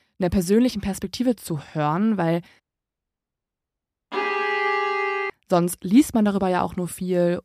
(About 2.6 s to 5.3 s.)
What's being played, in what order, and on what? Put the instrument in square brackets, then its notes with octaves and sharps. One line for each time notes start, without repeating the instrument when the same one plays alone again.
[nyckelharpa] G4 G#4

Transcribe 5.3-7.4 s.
sonst liest man darüber ja auch nur viel.